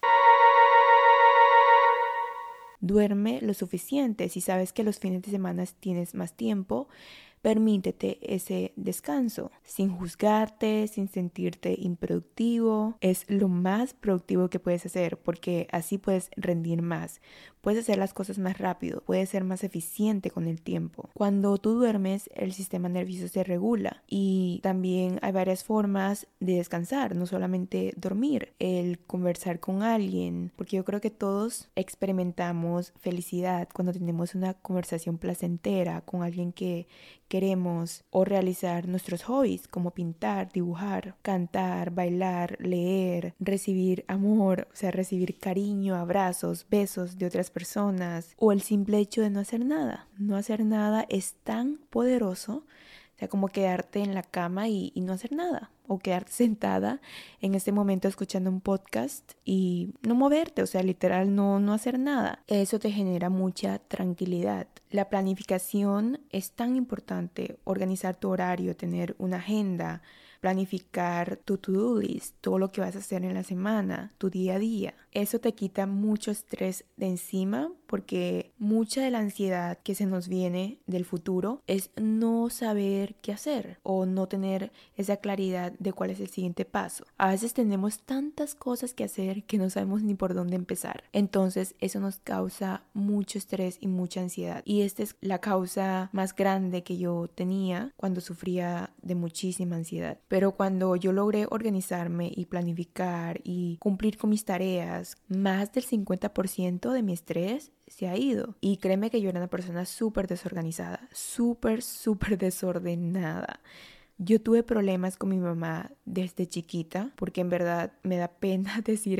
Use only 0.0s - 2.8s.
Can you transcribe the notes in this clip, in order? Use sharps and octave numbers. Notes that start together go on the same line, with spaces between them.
A#4 B4 C#5 A#5